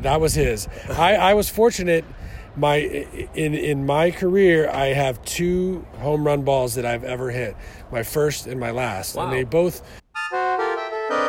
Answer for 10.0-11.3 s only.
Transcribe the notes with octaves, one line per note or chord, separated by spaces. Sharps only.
A5 D#6 F6
F#4 C5
F4 G4 A4 A#4
E5 G5
A4 E5
C4 D4 A#4 B4 D#5 G6